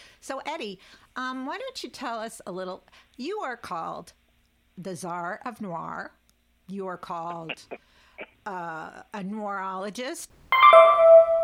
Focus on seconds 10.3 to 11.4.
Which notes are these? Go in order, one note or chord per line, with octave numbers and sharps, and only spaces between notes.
C6
D6
E5